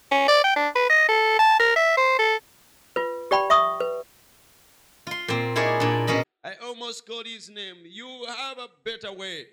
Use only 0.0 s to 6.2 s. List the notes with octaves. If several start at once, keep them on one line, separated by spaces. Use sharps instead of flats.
C#4
D5
G5
D4
B4
D#5
A4
A5
A#4
E5
C5
A4
F4 B4
G4 D5 G5 B5
E5 C#6 D#6
B4
F4 C6
A#2 C4
D#4 E4 G#4 A#4 C#5 D5
A#2 D4
B2 C#4 A#4 D#5 B5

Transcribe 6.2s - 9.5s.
I almost called his name. You have a better way.